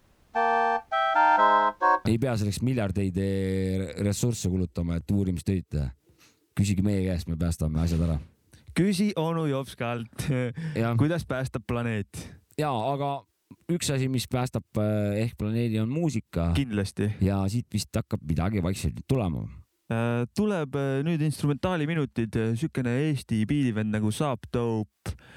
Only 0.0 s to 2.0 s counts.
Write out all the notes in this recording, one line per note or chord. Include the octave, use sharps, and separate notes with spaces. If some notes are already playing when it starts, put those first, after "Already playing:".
A#3 G5 A5
E5 G5
D#4 F5 G5 A5
G#3 D#4 C5 E5
D#4 F#4 C5 C#5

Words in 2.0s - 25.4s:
ei pea selleks miljardeid eh, ressursse kulutama, et uurimistöid teha. Küsige meie käest, me päästame asjad ära. küsi onu Jopskalt, kuidas päästab planeet? ja, aga üks asi, mis päästab eh, ehk planeedi, on muusika. kindlasti. ja siit vist hakkab midagi vaikselt tulema. tuleb äh, nüüd instrumentaaliminutid, siukene Eesti biidivend nagu Saab Dope